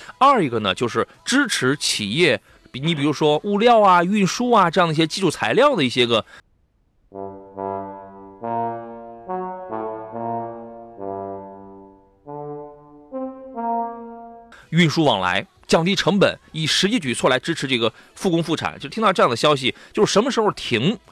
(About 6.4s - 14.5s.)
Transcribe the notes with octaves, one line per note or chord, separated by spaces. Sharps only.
G2
G2
A#2
F#3
A2
A#2
G2
D3
C4
A#3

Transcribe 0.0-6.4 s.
二一个呢，就是支持企业，比你比如说物料啊、运输啊这样的一些基础材料的一些个